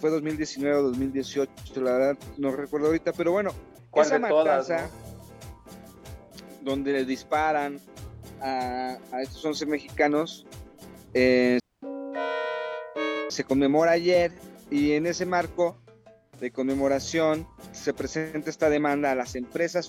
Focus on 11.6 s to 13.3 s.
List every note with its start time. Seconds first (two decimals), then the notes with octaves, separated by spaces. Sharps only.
11.82 C#4 B4 C#5
12.15 A#4 B4 D#5 F5 A#6
12.96 D#4 A4 C#5 D5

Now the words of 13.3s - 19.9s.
se conmemora ayer y en ese marco de conmemoración se presenta esta demanda a las empresas